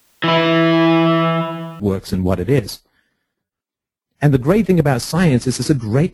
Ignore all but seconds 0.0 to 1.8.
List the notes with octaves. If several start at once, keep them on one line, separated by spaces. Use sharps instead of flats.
E3 E4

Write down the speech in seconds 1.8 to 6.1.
works and what it is. And the great thing about science is it's a great